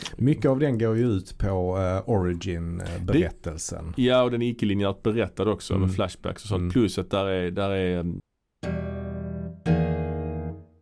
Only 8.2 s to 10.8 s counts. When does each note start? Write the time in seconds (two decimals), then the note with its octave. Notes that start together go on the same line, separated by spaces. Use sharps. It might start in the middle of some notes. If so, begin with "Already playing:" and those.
8.63 E2 B2 G3
9.66 E2 D#3 A#3 D#4 G#4